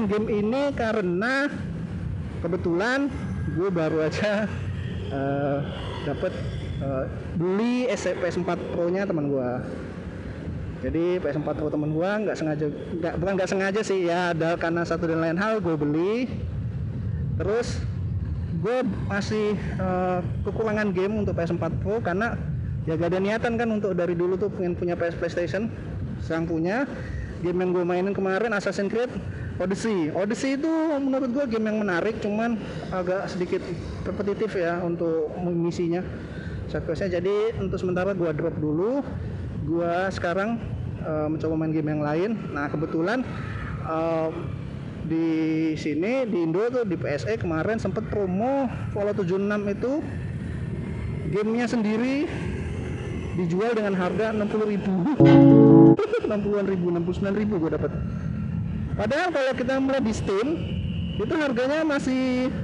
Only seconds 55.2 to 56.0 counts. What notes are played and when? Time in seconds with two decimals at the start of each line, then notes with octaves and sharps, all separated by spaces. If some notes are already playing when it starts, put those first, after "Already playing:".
Already playing: C#3 E3
55.33 C#4
55.51 A3
55.70 E3